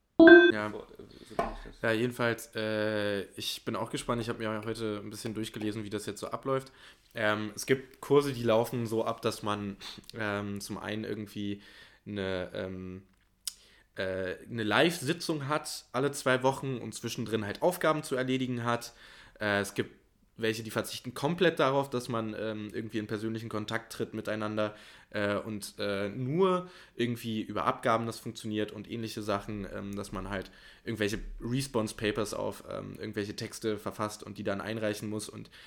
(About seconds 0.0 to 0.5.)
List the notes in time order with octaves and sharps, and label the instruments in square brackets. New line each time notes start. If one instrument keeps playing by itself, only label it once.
[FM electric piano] E4
[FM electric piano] F4 [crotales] G6